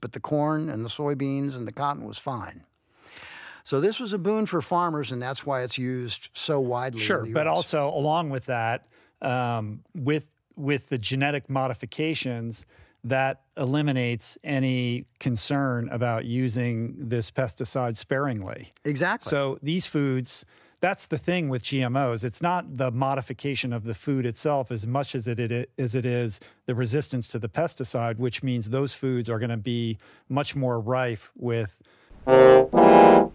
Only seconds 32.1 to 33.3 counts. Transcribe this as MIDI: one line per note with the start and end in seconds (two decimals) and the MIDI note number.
32.28 32.57 39
32.28 32.57 48
32.74 33.20 40
32.74 33.20 52
32.74 33.20 53
32.74 33.20 55
32.74 33.20 56
32.74 33.20 58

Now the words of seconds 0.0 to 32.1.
but the corn and the soybeans and the cotton was fine. So this was a boon for farmers, and that's why it's used so widely. Sure, but also along with that, um, with with the genetic modifications, that eliminates any concern about using this pesticide sparingly. Exactly. So these foods, that's the thing with GMOs. It's not the modification of the food itself as much as it, as it is the resistance to the pesticide, which means those foods are going to be much more rife with